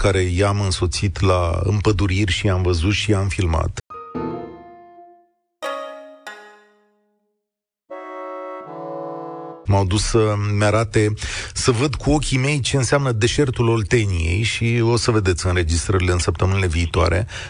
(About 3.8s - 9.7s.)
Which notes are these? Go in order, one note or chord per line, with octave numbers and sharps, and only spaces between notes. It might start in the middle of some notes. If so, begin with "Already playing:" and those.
A#4 D#6
D1 B2 E3 A4 A#4 D#6
F4
C#4 C#5 D#5
G#3
D#4 F#4 C#5 E5
D3 E3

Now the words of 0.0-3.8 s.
care i-am însoțit la împăduriri și i-am văzut și i-am filmat.